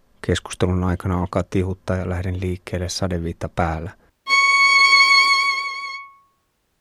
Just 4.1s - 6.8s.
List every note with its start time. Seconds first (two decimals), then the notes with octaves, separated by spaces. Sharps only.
4.28 C#6 C#7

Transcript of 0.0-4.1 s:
Keskustelun aikana alkaa tihuttaa ja lähden liikkeelle sadeviitta päällä.